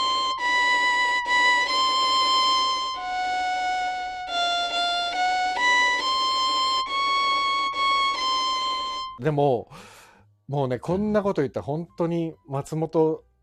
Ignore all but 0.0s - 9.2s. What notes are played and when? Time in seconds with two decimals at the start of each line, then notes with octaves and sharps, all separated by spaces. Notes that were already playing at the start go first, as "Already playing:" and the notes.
Already playing: C6
0.40 B5
1.27 B5
1.69 C6
3.00 F#5
4.30 F5
4.73 F5
5.15 F#5
5.59 B5
6.02 C6
6.89 C#6
7.75 C#6
8.18 C6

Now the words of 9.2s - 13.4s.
でも、もうね、こんなこと言ったら本当に松本